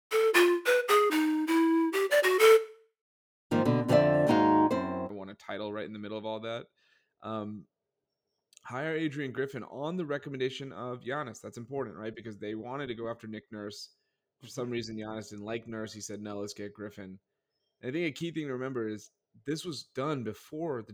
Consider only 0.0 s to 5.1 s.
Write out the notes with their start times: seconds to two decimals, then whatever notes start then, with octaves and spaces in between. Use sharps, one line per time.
0.12 A4
0.34 F4
0.66 B4
0.88 G#4
1.11 D#4
1.47 E4
1.93 G4
2.11 D5
2.23 F#4
2.39 A4
3.51 G#2 D#3 F3 A#3
3.65 B2 D3
3.88 F2 D3 F3 G4 D5 E5
4.27 D#2 G#2 G#3 D#4 F#4 F5
4.71 F#2 C4 E4 C5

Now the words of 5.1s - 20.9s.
of won a title right in the middle of all that. Um, hire Adrian Griffin on the recommendation of Giannis. That's important, right? Because they wanted to go after Nick Nurse for some reason, Giannis didn't like Nurse. He said, no, let's get Griffin. And I think a key thing to remember is this was done before the